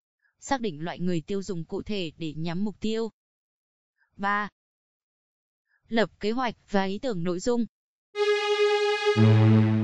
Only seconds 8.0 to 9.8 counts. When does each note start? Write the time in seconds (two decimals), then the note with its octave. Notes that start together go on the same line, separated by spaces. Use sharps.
8.14 G#4
9.15 A2